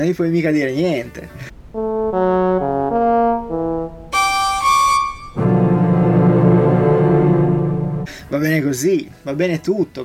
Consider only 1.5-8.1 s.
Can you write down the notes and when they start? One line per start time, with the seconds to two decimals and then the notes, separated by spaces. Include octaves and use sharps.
1.74 A3
2.13 F#3
2.61 C#3
2.91 A#3
3.50 E3
4.13 G5 D6
4.63 C#6 D6
5.37 B2 D3 D#3 F3 F#3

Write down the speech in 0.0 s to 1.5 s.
Non gli puoi mica dire niente.